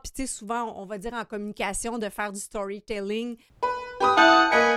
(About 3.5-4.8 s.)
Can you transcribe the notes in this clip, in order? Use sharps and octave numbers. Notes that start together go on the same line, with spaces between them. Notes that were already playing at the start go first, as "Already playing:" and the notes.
B4
G4 B4 D#6
E4 F#5 A5 D#6 G6
A#3 B4 D#5 G#5 C#7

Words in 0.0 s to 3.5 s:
puis tu sais, souvent, on va dire en communication, de faire du storytelling,